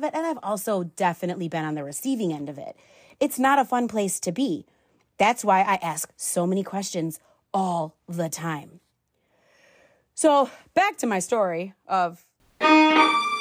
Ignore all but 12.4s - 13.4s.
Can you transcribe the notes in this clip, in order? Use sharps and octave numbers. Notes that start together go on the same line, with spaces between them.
D#4
D6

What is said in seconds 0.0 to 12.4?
it, and I've also definitely been on the receiving end of it. It's not a fun place to be. That's why I ask so many questions all the time. So, back to my story of